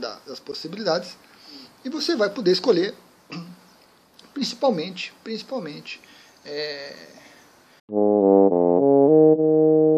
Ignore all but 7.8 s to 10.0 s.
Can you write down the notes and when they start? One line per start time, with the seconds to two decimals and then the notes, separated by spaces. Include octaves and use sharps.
7.91 G#2
8.20 G2
8.50 F2
8.79 C#3
9.08 D#3
9.36 D#3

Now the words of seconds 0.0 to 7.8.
da, das possibilidades, e você vai poder escolher, principalmente, principalmente, é,